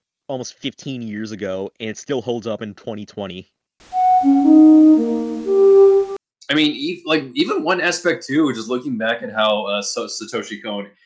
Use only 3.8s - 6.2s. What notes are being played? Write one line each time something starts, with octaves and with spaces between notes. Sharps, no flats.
F#5
C#4
D#4
A#3
G4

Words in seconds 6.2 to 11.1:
I mean, like even one aspect too, just looking back at how uh, Satoshi Kon,